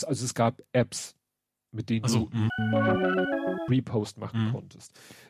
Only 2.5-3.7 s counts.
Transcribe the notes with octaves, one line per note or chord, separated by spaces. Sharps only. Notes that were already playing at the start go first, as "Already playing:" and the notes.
Already playing: F#5
A2
C#4 C#5
F#3 D5
C#4 E5
C#4 F#5
E4 G#5
F#3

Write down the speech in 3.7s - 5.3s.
Repost machen mh. konntest.